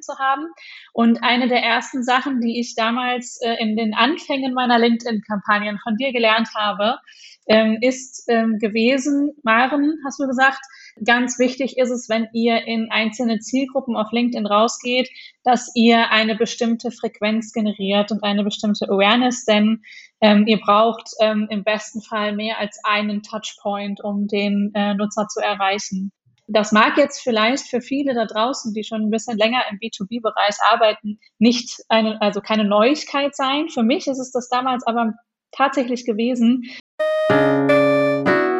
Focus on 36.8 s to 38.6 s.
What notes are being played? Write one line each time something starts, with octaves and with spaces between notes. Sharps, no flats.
D#5
C#3 D4
D5
B3 D4 E4 F#4